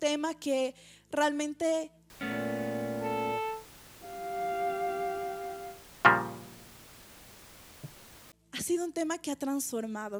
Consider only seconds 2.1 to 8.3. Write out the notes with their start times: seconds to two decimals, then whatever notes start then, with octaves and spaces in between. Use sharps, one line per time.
2.21 A#2 A3 B3 C#4
3.02 A4
4.05 G4 F5
6.05 A#2 C#3 F3 G3 A#3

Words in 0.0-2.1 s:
tema que realmente